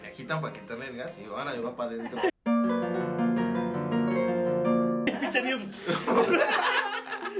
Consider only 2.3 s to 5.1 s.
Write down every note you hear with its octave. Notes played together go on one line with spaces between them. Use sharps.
A#3 D5
F#2
B4
F3
F#4
D3
A#3 F4
F#2 A#4
F3 B4
D3
A#3 A#4
F#2 C#5
C5
F3
D3
A#3 D5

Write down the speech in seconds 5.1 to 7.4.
Pinche